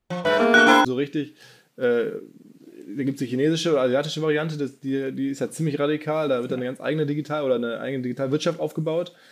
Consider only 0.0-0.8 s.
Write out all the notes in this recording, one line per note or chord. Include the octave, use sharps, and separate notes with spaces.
F3
G2 A3 B4 E5
A#3 B3 G#4
D4 F#4 A4 F#6
D4 E4 A4 C5 G5 A#5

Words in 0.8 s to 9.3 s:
so richtig. Äh, da gibt es die chinesische oder asiatische Variante, das, die, die ist ja ziemlich radikal. Da wird dann eine ganz eigene Digital- oder eine eigene Digitalwirtschaft aufgebaut.